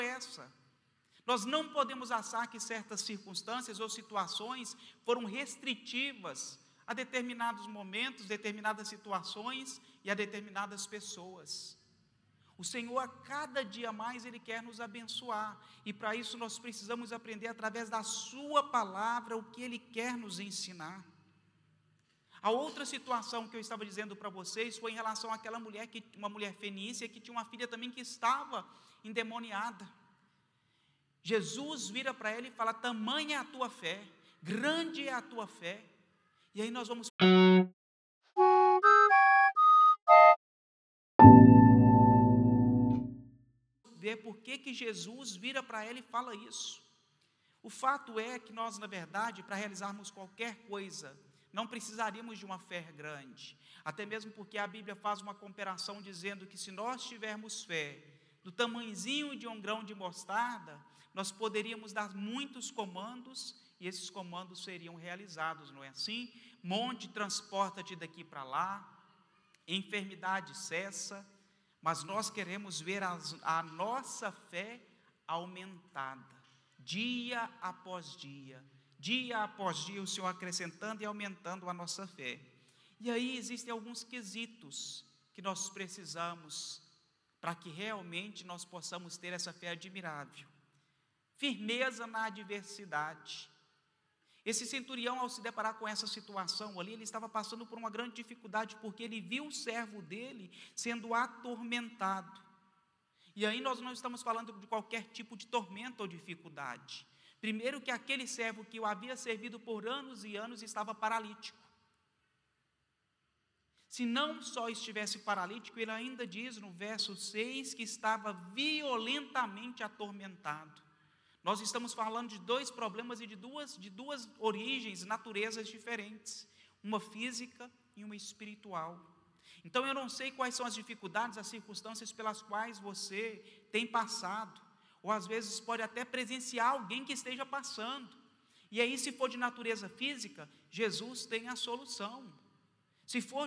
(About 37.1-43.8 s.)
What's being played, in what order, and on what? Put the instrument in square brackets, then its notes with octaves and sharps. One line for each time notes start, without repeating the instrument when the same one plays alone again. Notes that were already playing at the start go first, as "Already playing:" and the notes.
[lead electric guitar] F#3
[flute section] F#4 G#5
G#4 D#6 E6 G6
G5 C#6 G#6
D#6
D#5 F5 A5 D#6
[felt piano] A1 B2 A5